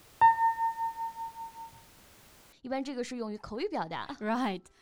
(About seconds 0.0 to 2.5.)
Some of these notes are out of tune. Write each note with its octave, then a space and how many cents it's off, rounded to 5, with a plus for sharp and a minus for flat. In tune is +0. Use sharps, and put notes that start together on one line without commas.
A#5 -45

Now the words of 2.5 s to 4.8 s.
一般这个是用于口语表达。Right.